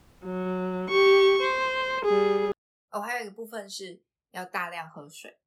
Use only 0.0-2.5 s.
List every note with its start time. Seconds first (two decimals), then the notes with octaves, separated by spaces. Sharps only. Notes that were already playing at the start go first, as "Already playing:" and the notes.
0.25 F#3
0.90 G4 C#6
1.41 C5
2.05 G3 G#4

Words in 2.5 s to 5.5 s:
哦，还有一个部分是要大量喝水。